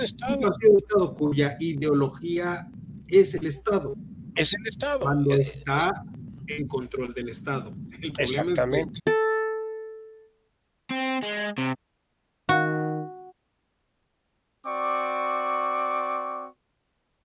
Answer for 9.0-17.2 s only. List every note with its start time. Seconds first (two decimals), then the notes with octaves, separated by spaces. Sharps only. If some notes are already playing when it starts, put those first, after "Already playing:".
9.07 A4
10.91 C4
11.23 G#3
11.58 C3
12.49 D#3 F#4
14.66 C4 F#4 D5 C#6 D6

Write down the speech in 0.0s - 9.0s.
Estado. Un partido de Estado cuya ideología es el Estado. Es el Estado. Cuando está en control del Estado. El problema Exactamente.